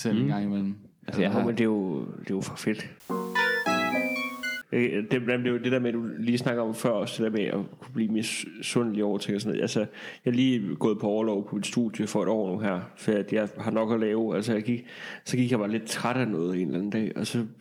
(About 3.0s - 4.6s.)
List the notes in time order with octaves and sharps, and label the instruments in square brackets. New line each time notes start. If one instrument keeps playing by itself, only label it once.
[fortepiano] F#3 A#3 C6
[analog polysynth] A#4 B4 [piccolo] A6
[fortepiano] G#2 B2 F#3 [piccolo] E5 [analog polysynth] G#5 B6
[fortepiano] B3 C4 D#5 [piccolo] D7
[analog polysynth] C#6
[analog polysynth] F#6 [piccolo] C7